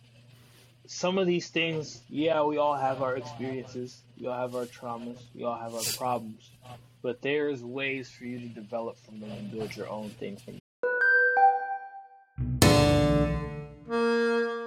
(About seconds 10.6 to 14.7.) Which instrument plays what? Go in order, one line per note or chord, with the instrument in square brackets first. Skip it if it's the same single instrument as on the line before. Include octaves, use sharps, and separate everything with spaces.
[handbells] B4
G6
G5
[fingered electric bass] C2 B2
[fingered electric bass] G1 C#2 A#2 [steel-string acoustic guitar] D3
[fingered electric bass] B1 E3 A3
[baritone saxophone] A#3